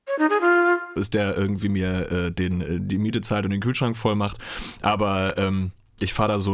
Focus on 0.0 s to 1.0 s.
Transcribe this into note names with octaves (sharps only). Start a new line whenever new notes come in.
C#5
D#4
G#4
F4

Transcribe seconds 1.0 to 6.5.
ist, der irgendwie mir äh, den, äh, die Miete zahlt und den Kühlschrank voll macht. Aber ähm, ich fahre da so